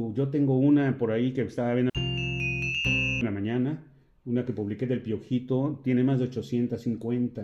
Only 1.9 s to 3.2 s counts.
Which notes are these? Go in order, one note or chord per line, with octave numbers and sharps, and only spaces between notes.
C2 C3 F3 F7
E7
D#7
E7
F7
B1 B2 G3 C4 E7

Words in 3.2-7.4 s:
en la mañana, una que publiqué del Piojito, tiene más de 850,